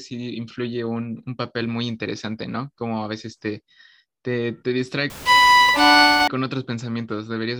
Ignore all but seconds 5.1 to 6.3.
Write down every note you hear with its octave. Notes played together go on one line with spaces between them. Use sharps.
B5
D4 F#5